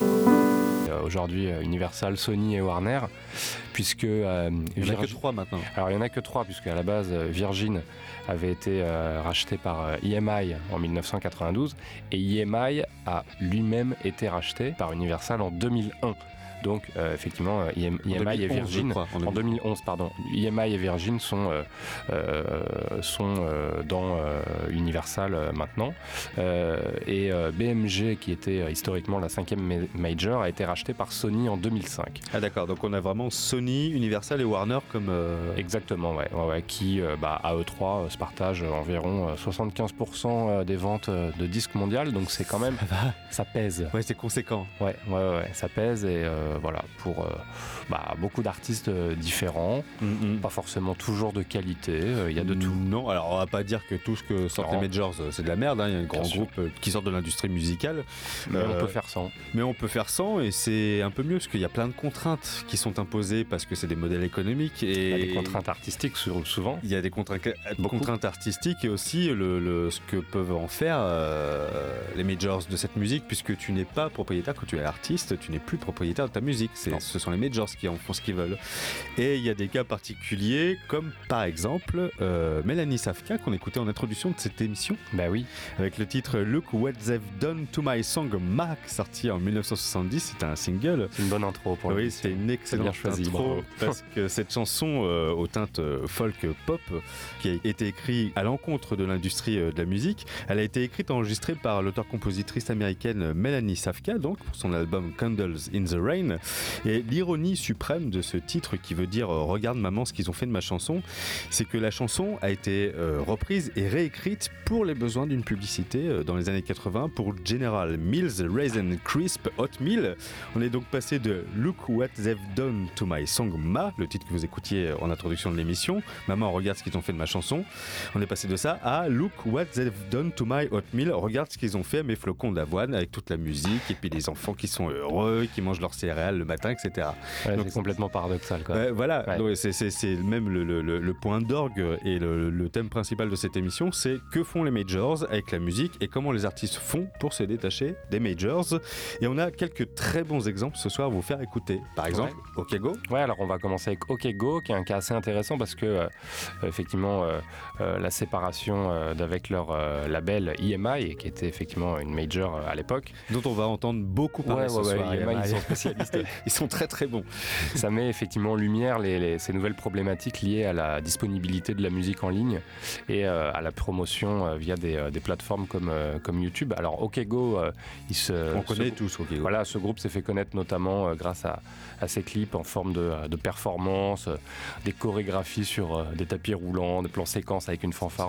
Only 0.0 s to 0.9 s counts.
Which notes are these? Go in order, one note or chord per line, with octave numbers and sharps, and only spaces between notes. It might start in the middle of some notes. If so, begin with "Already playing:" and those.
Already playing: G3 A3 B3
A3
B3
D4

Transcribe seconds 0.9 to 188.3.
euh, aujourd'hui Universal, Sony et Warner, puisque il n'y en a que trois maintenant. Alors il y en a que trois puisque à la base Virgin avait été racheté par EMI en 1992 et EMI a lui-même été racheté par Universal en 2001. Donc euh, effectivement, EMI euh, et Virgin en, 2011, pardon, EMI et Virgin sont euh, sont dans Universal maintenant et BMG qui était historiquement la cinquième major a été racheté par Sony en 2005. Ah d'accord, donc on a vraiment Sony, Universal et Warner comme exactement ouais, ouais, qui bah, à E3 se partagent environ 75% des ventes de disques mondiales, donc c'est quand même ça pèse. Ouais, c'est conséquent. Ouais, ouais, ouais, ça pèse et euh, voilà, pour euh, bah, beaucoup d'artistes euh, différents, mm-hmm. pas forcément toujours de qualité, il y a de tout. Non, alors on va pas dire que tout ce que sortent les majors c'est de la merde, hein. il y a un grand groupe qui sort de l'industrie musicale. Mais on peut faire sans. Mais on peut faire sans et c'est un peu mieux parce qu'il y a plein de contraintes qui sont imposées parce que c'est des modèles économiques. Et il y a des contraintes artistiques souvent. Il y a des contraintes, contraintes artistiques et aussi le, ce que peuvent en faire les majors de cette musique puisque tu n'es pas propriétaire quand tu es artiste, tu n'es plus propriétaire de ta ta musique. Ce sont les majors qui en font ce qu'ils veulent. Et il y a des cas particuliers, comme par exemple euh, Mélanie Safka, qu'on écoutait en introduction de cette émission, Bah oui. avec le titre Look What They've Done to My Song Mark, sorti en 1970. C'était un single. C'est une bonne intro pour Oui, c'était une excellente bien choisi, intro bravo. parce que cette chanson euh, aux teintes euh, folk pop qui a été écrite à l'encontre de l'industrie euh, de la musique, elle a été écrite et enregistrée par l'auteur-compositrice américaine Melanie Safka donc pour son album Candles in the Rain et l'ironie suprême de ce titre qui veut dire euh, regarde maman ce qu'ils ont fait de ma chanson, c'est que la chanson a été euh, reprise et réécrite pour les besoins d'une publicité euh, dans les années 80 pour General Mills Raisin Crisp Oatmeal on est donc passé de Look What They've Done to My Song Ma, le titre que vous écoutiez en introduction de l'émission, Maman regarde ce qu'ils ont fait de ma chanson. On est passé de ça à Look What They've Done to My Oatmeal, regarde ce qu'ils ont fait à mes flocons d'avoine avec toute la musique et puis des enfants qui sont heureux, qui mangent leurs céréales le matin, etc. Ouais, Donc, c'est complètement paradoxal. Quoi. Ouais, voilà, Ouais. Donc, c'est- c'est c'est même le, le- le- le point d'orgue et le, le thème principal de cette émission, c'est que font les majors avec la musique et comment les artistes font pour se détacher des majors. Et on a quelques très bons exemples ce soir à vous faire écouter. Par exemple, OK Go. Ouais, alors on va commencer avec OK Go, qui est un cas assez intéressant parce que, euh, effectivement, euh, euh, la séparation d'avec leur label EMI, qui était effectivement une major à l'époque, dont on va entendre beaucoup parler Ouais, ce ouais, ouais, soir. EMI, EMI. ils sont spécialistes. Ils sont très très bons. ça met effectivement en lumière les, les- ces nouvelles problématiques liées à la disponibilité de la musique en ligne et euh, à la promotion euh, via des, euh, des plateformes comme, euh, comme YouTube. Alors OK Go, euh, il se, on connaît tous. Voilà, ce groupe s'est fait connaître notamment grâce à, à ses clips en forme de, de performance, des chorégraphies sur des tapis roulants, des plans séquences avec une fanfare.